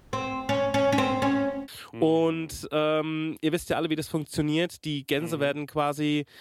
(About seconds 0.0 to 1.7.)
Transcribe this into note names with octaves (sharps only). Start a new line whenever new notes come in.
C4
C#4
C#4
C#4
C4
C#4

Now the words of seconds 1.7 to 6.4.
Und ähm, ihr wisst ja alle, wie das funktioniert. Die Gänse werden quasi